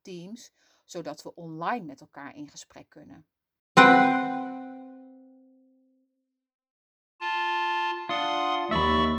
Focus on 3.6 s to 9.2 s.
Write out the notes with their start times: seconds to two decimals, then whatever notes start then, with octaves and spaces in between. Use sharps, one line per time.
3.77 C4 B4 F#5 G5
7.21 F4 A5
8.09 D4 F4 F#5 C6 D#6
8.71 D#2 D5 E5 B5 C#6 E6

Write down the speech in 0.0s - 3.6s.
Teams, zodat we online met elkaar in gesprek kunnen.